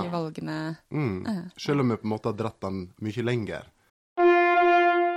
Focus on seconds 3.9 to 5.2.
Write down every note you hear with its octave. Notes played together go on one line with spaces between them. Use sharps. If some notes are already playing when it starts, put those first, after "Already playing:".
F4
F4